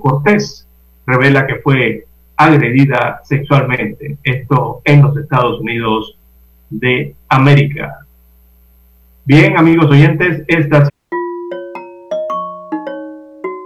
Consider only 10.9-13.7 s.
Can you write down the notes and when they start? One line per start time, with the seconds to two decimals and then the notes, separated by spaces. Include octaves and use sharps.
11.12 F4
11.52 C#5
11.75 A#5
12.11 D#5
12.30 C#6
12.72 D#4
12.87 C#5
13.44 F#4